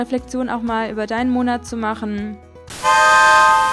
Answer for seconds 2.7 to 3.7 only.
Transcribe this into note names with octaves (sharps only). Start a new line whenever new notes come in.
C5 D#5 A5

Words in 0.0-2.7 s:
Reflexion auch mal über deinen Monat zu machen